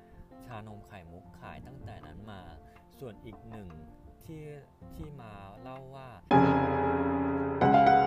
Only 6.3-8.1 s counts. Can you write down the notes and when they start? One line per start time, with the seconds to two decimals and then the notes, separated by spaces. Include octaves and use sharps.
6.31 F1 F2 C#3 G#5
7.61 C#2 C#3 G#3 F#5
7.74 F5
7.87 F#5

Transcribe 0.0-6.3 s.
ชานมไข่มุกขายตั้งแต่นั้นมาส่วนอีกหนึ่งที่ที่มาเล่าว่า